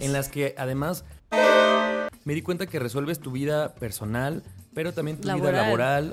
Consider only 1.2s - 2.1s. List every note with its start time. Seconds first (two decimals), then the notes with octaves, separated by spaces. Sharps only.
1.29 D#4
1.33 A3
1.37 C5
1.41 D4
1.45 G4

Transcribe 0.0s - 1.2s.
en las que además